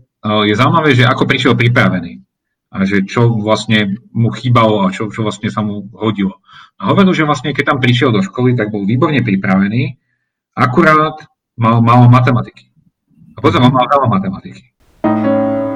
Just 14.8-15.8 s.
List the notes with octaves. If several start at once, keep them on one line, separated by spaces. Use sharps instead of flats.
A2 D#4
C#4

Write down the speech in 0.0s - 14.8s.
je zaujímavé, že ako prišiel pripravený a že čo vlastne mu chýbalo a čo, čo vlastne sa mu hodilo. A hovoril, že vlastne keď tam prišiel do školy, tak bol výborne pripravený, akurát mal málo matematiky. A potom mal veľa matematiky.